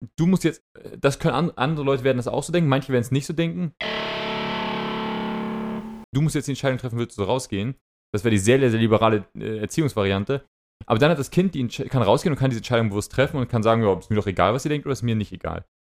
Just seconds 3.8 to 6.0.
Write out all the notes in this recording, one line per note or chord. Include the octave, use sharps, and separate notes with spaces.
F#3 A3 D#5 E5